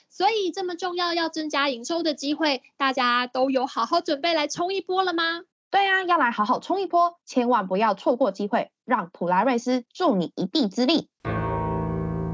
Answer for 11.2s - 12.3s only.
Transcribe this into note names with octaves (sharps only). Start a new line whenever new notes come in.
A1 D#2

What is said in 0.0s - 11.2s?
所以这么重要要增加营收的机会，大家都有好好准备来冲一波了吗？对啊，要来好好冲一波，千万不要错过机会，让普拉瑞斯助你一臂之力。